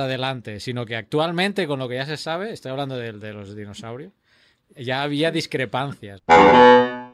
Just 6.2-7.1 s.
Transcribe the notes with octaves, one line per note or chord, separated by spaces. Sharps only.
E2
G2
E2
B2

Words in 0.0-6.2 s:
adelante, sino que actualmente, con lo que ya se sabe, estoy hablando de, de los dinosaurios, ya había discrepancias,